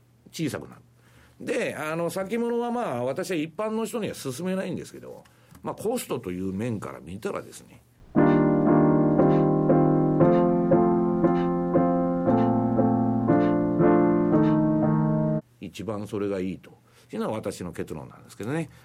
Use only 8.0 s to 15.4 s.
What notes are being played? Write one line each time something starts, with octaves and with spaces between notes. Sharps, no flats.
D#3 G3 A#3 D4 F4
D#3 G3 A#3 D4 F4
D#3 G3 C4 F4
D#3 G3 C4 F4
F3 A3 C4 F4
F3 A3 C4 F4
F3 C4 F4
F3 C4 F4
A#2 A3 C4
A#2 A3 C4
F3 A3 D4 F4
F3 A3 D4 F4
D#3 A3 D#4
D#3 A3 D#4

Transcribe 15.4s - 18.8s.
一番それがいいと。いうのは私の結論なんですけどね。